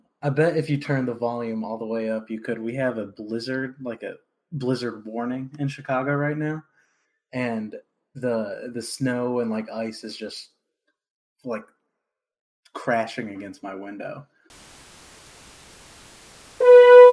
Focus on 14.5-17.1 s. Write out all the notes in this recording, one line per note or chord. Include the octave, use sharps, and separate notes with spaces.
B4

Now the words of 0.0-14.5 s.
I bet if you turn the volume all the way up, you could. We have a blizzard, like a blizzard warning in Chicago right now, and the the snow and like ice is just like crashing against my window,